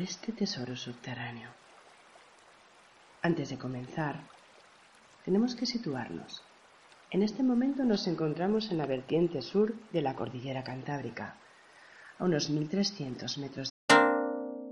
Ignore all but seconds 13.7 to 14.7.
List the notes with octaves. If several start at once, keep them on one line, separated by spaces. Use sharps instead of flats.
A#3 C4 D4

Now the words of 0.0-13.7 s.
este tesoro subterráneo. Antes de comenzar, tenemos que situarnos en este momento nos encontramos en la vertiente sur de la cordillera Cantábrica, a unos 1.300 metros